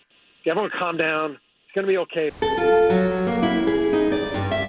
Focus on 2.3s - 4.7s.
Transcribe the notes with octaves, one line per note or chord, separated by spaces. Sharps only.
A4
F4
F#3
A#3
E4
G#4
D#4
D5
G2
E5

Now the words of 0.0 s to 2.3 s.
Everyone, calm down. It's going to be okay.